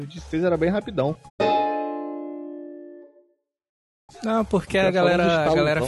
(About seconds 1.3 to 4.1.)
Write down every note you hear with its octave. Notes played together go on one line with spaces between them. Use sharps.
D4 F4 G#4 A4 C5 D#5